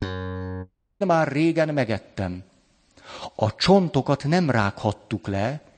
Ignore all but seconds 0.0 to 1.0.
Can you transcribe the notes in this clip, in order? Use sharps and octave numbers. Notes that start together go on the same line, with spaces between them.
F#2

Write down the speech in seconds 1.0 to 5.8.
már régen megettem. A csontokat nem rághattuk le,